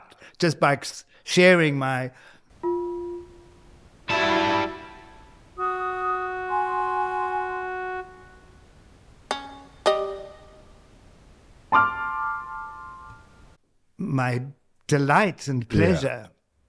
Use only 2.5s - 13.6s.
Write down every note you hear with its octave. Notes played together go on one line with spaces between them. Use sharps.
F4
G3 E4 F#4 A5
F#4 D#6
G#5 C6
C#4
G3 G4 D#5
A5 C6 D6 F6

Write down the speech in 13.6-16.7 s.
my delight and pleasure.